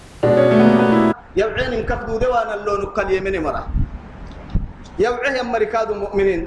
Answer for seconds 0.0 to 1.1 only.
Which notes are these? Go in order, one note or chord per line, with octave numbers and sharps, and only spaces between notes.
B2 G#3 D4
C#4
A3
B3
A#3
B3
E4